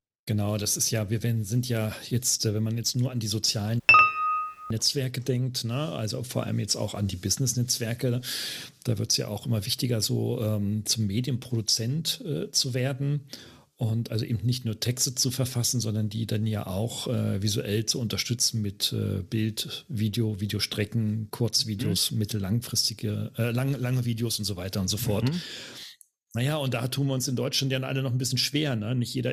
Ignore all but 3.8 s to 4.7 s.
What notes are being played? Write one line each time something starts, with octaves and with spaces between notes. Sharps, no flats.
E7
D#6
E7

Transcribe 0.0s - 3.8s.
Genau, das ist ja, wir sind ja jetzt, äh, wenn man jetzt nur an die sozialen